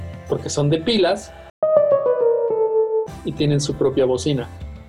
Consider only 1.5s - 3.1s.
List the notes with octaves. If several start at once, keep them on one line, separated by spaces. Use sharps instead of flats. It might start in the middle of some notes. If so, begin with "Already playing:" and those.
D#5
D5
C#5
B4
A#4
A4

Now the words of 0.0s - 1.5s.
porque son de pilas